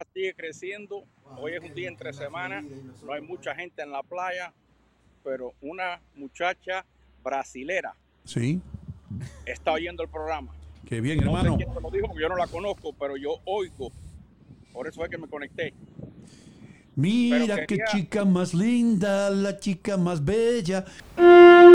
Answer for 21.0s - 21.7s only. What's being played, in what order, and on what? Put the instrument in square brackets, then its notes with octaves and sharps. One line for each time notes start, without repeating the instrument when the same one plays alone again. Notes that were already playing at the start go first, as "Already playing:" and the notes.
[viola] F4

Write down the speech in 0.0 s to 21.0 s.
sigue creciendo. Hoy es un día entre semana. No hay mucha gente en la playa, pero una muchacha brasilera sí, está oyendo el programa. qué bien, No hermano. sé quién te lo dijo porque yo no la conozco, pero yo oigo. Por eso es que me conecté. Mira qué chica más linda, la chica más bella